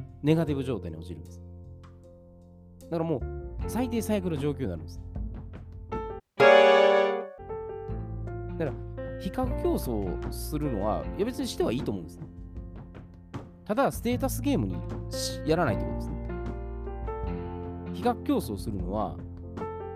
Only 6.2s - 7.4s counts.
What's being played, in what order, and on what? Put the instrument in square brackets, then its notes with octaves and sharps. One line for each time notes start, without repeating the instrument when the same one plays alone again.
[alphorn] G3 [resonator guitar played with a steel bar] A#3 G#4 [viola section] C#5 D5 F#5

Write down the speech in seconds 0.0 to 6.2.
ネガティブ状態に陥るんです。だからもう、最低最悪の状況になるんです。